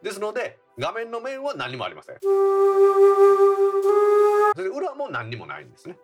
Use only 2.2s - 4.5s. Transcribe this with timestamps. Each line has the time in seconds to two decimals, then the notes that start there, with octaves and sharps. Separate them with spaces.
2.23 G4
3.83 G4
3.89 G#4